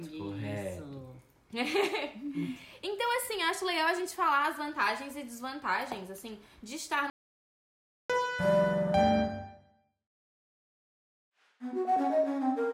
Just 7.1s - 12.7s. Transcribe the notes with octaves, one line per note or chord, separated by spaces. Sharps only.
B4
F3 G3 D5
D2 G2 A3 G5
B3
F#4
F#5
C#4
D#5
C#4
C4
A#4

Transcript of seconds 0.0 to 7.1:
Isso. Então, assim, eu acho legal a gente falar as vantagens e desvantagens, assim, de estar